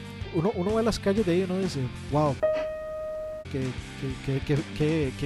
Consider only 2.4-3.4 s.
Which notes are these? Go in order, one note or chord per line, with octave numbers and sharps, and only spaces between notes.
D#5